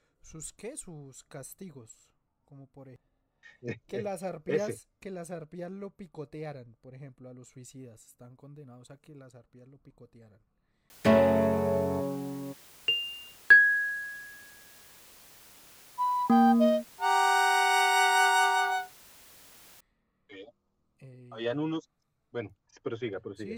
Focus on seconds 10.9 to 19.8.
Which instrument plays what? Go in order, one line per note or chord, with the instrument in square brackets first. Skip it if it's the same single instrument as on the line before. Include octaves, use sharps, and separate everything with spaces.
[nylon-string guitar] F#2 A3 E5 [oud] C#3 F#3 C#4
[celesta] F7
G#6
[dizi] B5
[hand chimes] A#3 [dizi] G5
[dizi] D#5
[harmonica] G4 F#5 A#5